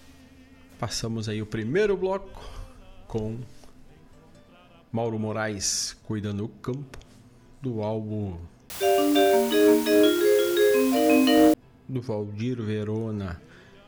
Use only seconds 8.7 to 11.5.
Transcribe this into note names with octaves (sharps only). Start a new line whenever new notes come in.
G4 D5 F5
D4
G4 D5 F5
A#3
D#4 G#4 D#5
A#3
D#4 G#4 D#5
F4
G#4 C5
F4
G#4 C5
C4
D#4 A#4 D5 F5
C4
D#4 A#4 D5 F5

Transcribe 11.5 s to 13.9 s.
do Valdir Verona